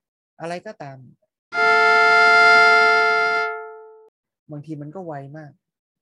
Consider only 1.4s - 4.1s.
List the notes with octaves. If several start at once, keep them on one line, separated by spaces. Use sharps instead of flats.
A4 F5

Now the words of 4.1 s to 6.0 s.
บางทีมันก็ไวมาก